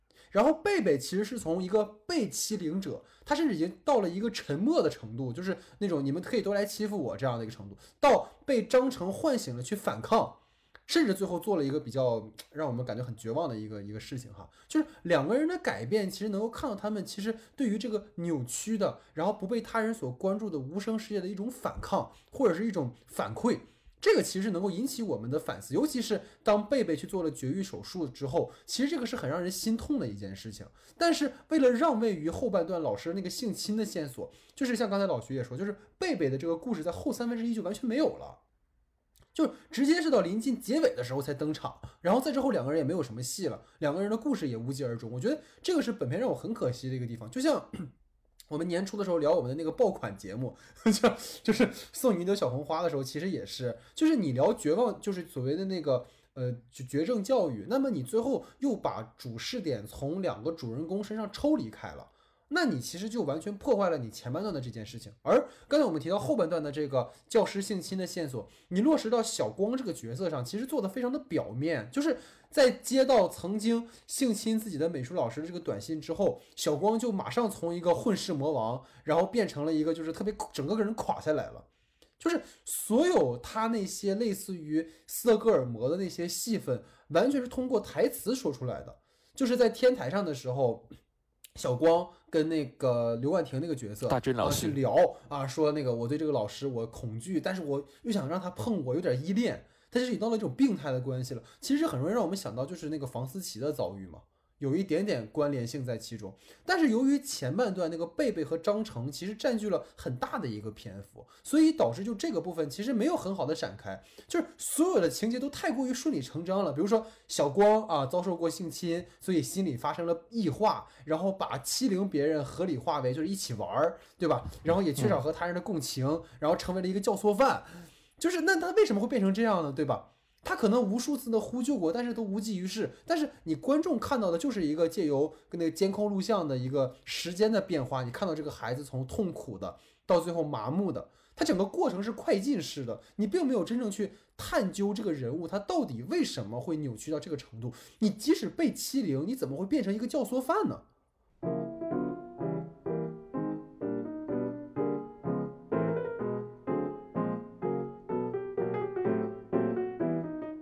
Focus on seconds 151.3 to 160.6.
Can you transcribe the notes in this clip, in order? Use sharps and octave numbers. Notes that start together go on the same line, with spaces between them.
C#3 F3 A#3 E4
E4
D3 F#3 B3 F4
C#3 E3 G3
E3 G3 A#3 G4
D#3 G#3 C4
A#2 G3 A#3 D4
D#4
B2 G3 B3 D4
D3 G3 A#3 G#4
C#3 F3 G#3 B3
A2 E3 A3 C4 A#4
B4
A#4
B4
A#4
B2 G#3 B3 G#4
D3 F#3 A3 C4 G#4
A#2 F3 G#3 C4
C#3 F#3 A#3 G#4
B2 F#3 B3 A4
G4
B2 F#3 A#3 G4
G#4
G4
F#4
A2 F#3 A3 C4 G4
A#2 F#3 A3 C4 G4
F#4
E3 G3 B3 E4
D#4
D#4